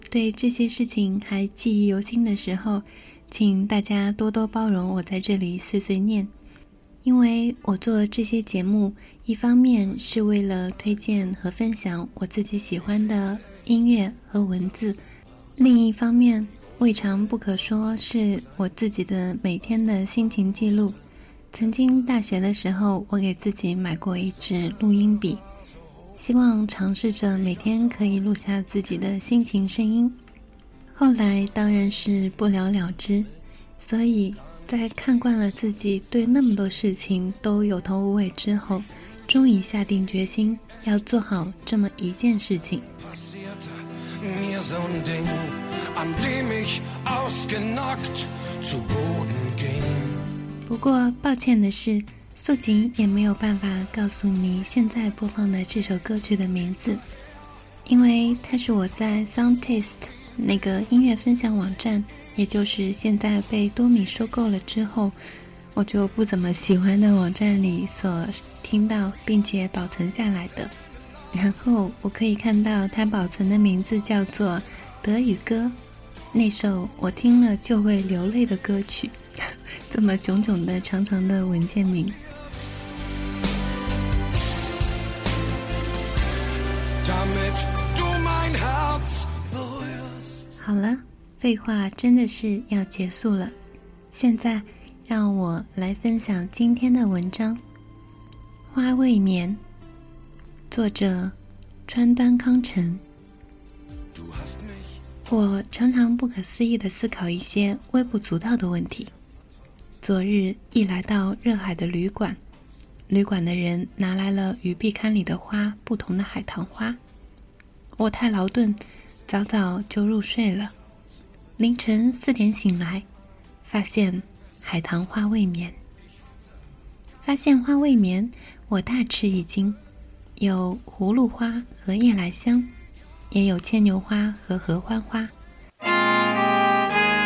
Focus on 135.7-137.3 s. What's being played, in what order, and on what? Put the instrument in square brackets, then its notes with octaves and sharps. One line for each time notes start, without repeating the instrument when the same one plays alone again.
[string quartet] A#2 G#3 C4 F4 F5
G4 G5
D#2 D#3 G#3 G#4 G#5